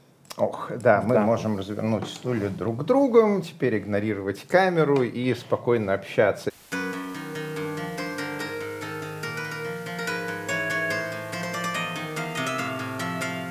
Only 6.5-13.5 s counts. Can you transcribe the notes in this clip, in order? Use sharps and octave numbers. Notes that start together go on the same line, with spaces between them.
F#2 B4
F#2
D#3
D#3
G2
F3
G2 C5
D3 A#4
G#2 A#4
G#2
D#3 A4
D#3
A#2 A#4
B4
A#2
A#4
F3
F3
A#4
G#2 B4
G#2
E3 C#5
E3 C#5
A2 C5
A2
F3 C5
C5
F3 D5
D5
E2 D#5
D#3
E2 F5
C3 D#5
E5
A2 F5
A2
F3 E5
F3 F5